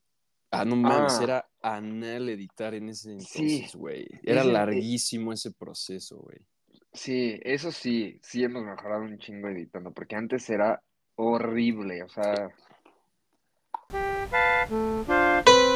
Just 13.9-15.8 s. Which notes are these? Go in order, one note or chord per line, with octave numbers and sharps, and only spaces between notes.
G4
B4 F5 A5
A3
D4 F4 C5 F5
C4 B4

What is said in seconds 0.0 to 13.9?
Ah, no mames, Ah. era anal editar en ese entonces, güey. Era Ese- larguísimo ese proceso, güey. Sí, eso sí, sí hemos mejorado un chingo editando, porque antes era horrible, o sea,